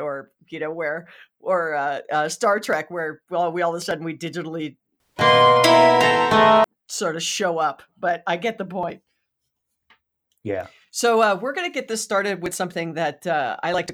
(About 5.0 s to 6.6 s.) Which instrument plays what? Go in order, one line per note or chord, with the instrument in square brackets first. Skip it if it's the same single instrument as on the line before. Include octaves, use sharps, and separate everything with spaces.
[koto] B2 A#3 [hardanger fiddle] B4 C6
[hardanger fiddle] B3 A#4 [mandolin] E4
[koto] A4 C5 [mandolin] A#5
[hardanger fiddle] G#3 E5 [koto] A3 D#5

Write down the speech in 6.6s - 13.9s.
sort of show up. But I get the point. Yeah. So uh, we're going to get this started with something that uh, I like to